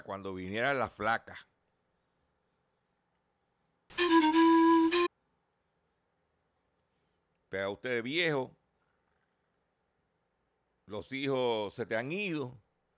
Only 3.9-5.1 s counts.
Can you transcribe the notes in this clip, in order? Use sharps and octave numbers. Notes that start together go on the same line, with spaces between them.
F4
E4
D#4
E4
F4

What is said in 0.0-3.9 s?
cuando viniera la flaca.